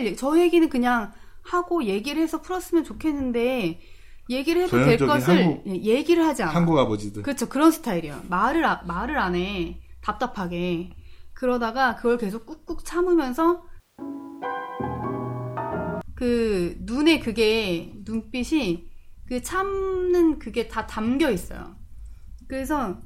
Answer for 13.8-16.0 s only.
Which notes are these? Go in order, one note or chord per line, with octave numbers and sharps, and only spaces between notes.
C#4 E4
B4 F#5 G5 B5 C6 G6
E1 G#5
B2 C#4 E4 F#4 G4 C#6
E5 F#5 A5 A#5 D#6
A#1 E2 F#3 G#4 D#5 F6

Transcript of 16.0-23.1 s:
그 눈에 그게, 눈빛이 그 참는 그게 다 담겨 있어요. 그래서